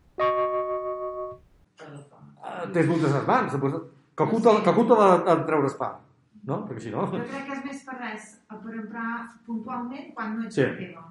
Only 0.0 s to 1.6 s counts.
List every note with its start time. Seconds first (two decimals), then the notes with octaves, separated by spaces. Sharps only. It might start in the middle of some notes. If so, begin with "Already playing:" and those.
0.18 F#4 D#5 C#6